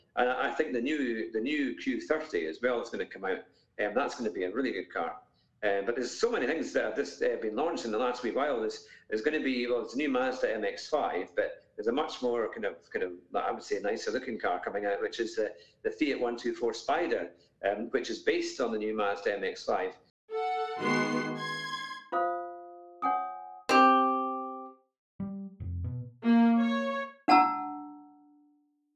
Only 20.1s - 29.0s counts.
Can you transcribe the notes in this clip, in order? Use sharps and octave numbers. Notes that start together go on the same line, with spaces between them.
A4 F#5
D#3 G#3 B3 F#4 C6 C7
C6 G#6
F4 C5 F5 D#6
C#5 F#5 G#5 D#6
C4 G4
G3
F1
B2
A#3
C#5
D4 F#5 A5 A#5 E6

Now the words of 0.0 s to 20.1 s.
And I think the new the new Q30 as well is going to come out. Um, that's going to be a really good car. Uh, but there's so many things that have just uh, been launched in the last wee while. There's, there's going to be well, it's a new Mazda MX-5, but there's a much more kind of kind of I would say nicer looking car coming out, which is the the Fiat 124 Spider, um, which is based on the new Mazda MX-5,